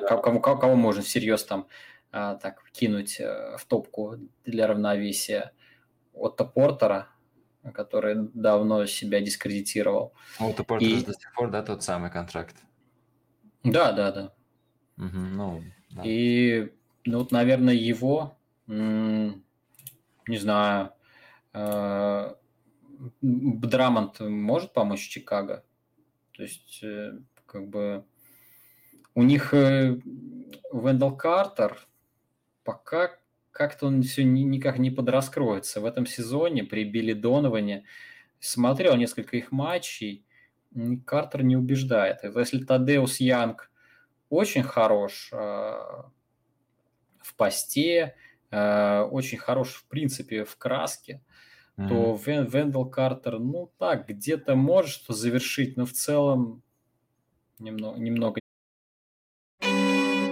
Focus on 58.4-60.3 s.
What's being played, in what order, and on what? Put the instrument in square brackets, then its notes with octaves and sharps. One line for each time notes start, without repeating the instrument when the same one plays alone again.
[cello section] G3 C#4 [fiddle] B4